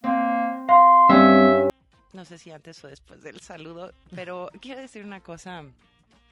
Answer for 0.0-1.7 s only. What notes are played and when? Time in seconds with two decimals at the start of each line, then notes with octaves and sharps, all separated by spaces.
0.04 A#3 C4
0.69 F5 C6
1.09 G2 G3 C4 C#4 E5 E6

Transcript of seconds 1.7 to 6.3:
no sé si antes o después del saludo, pero quiero decir una cosa